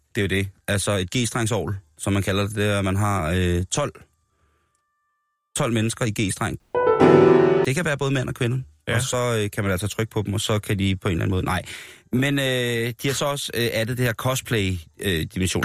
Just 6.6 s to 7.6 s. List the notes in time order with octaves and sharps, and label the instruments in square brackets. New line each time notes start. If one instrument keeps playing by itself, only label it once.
[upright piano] B4
A4
[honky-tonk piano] E2 D3 F#3 B3 D4 [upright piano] E4 G4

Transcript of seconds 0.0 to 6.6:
Det er jo det. Altså et G-strengsovl, som man kalder det, det er, at man har øh, 12, 12 mennesker i G-streng.